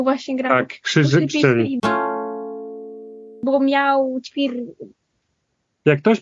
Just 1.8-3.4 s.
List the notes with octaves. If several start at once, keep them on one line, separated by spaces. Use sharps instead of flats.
A3 C#4 F4